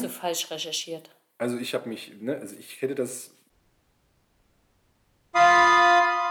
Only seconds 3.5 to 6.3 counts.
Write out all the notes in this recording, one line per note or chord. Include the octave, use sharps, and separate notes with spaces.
F4 F5 B5 D#6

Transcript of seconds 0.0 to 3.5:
du falsch recherchiert. Also ich habe mich, ne, also ich hätte das